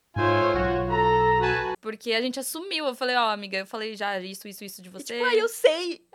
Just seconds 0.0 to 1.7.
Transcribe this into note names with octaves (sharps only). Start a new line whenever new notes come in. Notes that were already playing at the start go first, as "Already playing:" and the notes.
G#2 A3 F4 C5 C#5 G#5
B1 F#4
A4 A#5
F#4 B4 G#5 A5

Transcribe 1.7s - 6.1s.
porque a gente assumiu. Eu falei, ó, amiga, eu falei já isso, isso, isso de E, você. tipo, ah, eu sei,